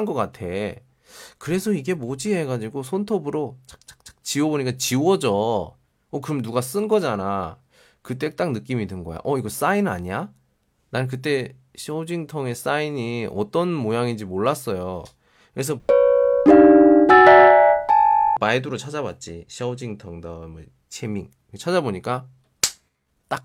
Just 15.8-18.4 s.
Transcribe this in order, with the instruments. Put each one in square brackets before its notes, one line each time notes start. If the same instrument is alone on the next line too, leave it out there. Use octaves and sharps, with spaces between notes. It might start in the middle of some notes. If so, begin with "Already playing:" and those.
[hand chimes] B4 C#5
D4 D#4 G4 D5 F5
F#4 F#5 G#5 E6 A6
D5 E5 G#5 A#5 F#6 B6
G#5 A5